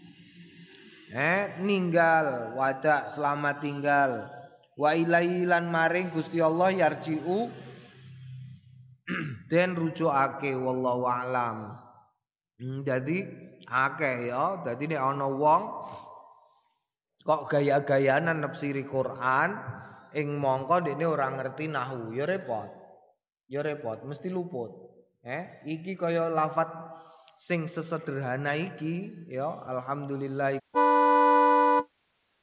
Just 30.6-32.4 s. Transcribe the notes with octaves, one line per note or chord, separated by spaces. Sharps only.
D4 B4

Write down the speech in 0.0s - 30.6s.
eh ninggal wada selamat tinggal wa ilailan maring Gusti Allah yarji'u den rujukake wallahu alam. Hmm, jadi akeh ya, dadi nek ana wong kok gaya-gayanan nafsiri Quran ing mongko dekne ora ngerti nahu ya repot. Ya repot, mesti luput. Eh, iki kaya lafat sing sesederhana iki ya alhamdulillah